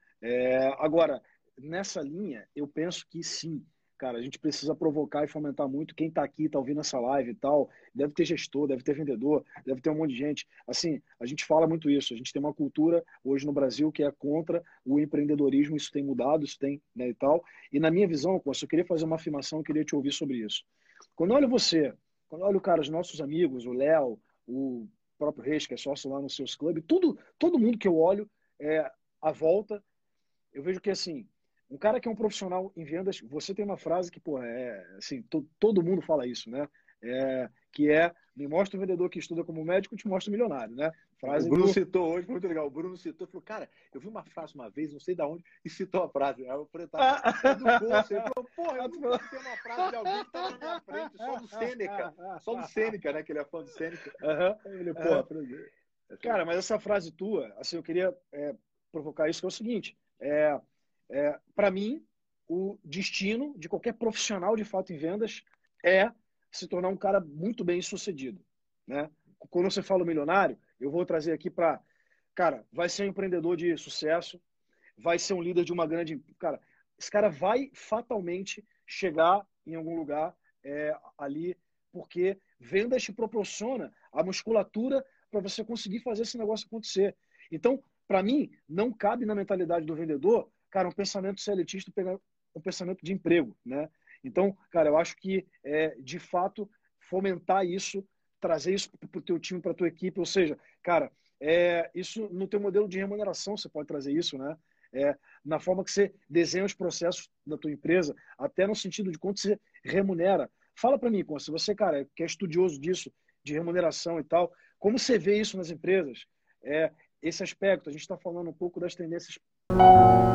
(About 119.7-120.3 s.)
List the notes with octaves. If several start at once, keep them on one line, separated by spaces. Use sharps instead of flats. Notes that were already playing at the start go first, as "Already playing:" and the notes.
Already playing: A#2 F#3
F#5
A#2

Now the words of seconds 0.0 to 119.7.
É, agora, nessa linha, eu penso que sim, cara, a gente precisa provocar e fomentar muito. Quem está aqui, está ouvindo essa live e tal, deve ter gestor, deve ter vendedor, deve ter um monte de gente. Assim, a gente fala muito isso. A gente tem uma cultura hoje no Brasil que é contra o empreendedorismo. Isso tem mudado, isso tem, né, e tal. E na minha visão, eu queria fazer uma afirmação, eu queria te ouvir sobre isso. Quando eu olho você, quando olho, cara, os nossos amigos, o Léo, o próprio Reis, que é sócio lá no seus clubes, tudo, todo mundo que eu olho é, à volta, eu vejo que, assim, um cara que é um profissional em vendas, você tem uma frase que, pô, é, assim, to, todo mundo fala isso, né? É, que é me mostra o vendedor que estuda como médico, te mostra o milionário, né? Frase o Bruno do... citou hoje, foi muito legal. O Bruno citou, falou, cara, eu vi uma frase uma vez, não sei de onde, e citou a frase. Aí o preto tava do bolso, ele falou, porra, eu nunca tem uma frase de alguém que tá na minha frente, só do Sêneca. Só do Sêneca, né? Que ele é fã do Sêneca. Uhum. Ele, porra, é. Cara, mas essa frase tua, assim, eu queria é, provocar isso, que é o seguinte, é, é para mim, o destino de qualquer profissional de fato em vendas é se tornar um cara muito bem sucedido. Né? Quando você fala milionário, eu vou trazer aqui para. Cara, vai ser um empreendedor de sucesso, vai ser um líder de uma grande. Cara, esse cara vai fatalmente chegar em algum lugar é, ali, porque vendas te proporciona a musculatura para você conseguir fazer esse negócio acontecer. Então, para mim, não cabe na mentalidade do vendedor, cara, um pensamento seletista, um pensamento de emprego, né? Então, cara, eu acho que, é, de fato, fomentar isso, trazer isso para o teu time, para a tua equipe, ou seja, cara, é, isso no teu modelo de remuneração você pode trazer isso, né? É, na forma que você desenha os processos da tua empresa, até no sentido de quanto você remunera. Fala para mim, se você, cara, que é estudioso disso, de remuneração e tal, como você vê isso nas empresas? É, esse aspecto, a gente está falando um pouco das tendências